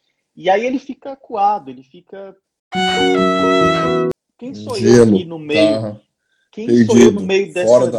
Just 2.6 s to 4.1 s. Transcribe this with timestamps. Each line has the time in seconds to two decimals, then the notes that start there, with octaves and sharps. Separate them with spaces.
2.75 F#3 F#5
2.97 C#4 F#4 A#4
3.18 F#3 E5
3.39 C#4 F#4 A#4
3.61 E3
3.83 B3 F#4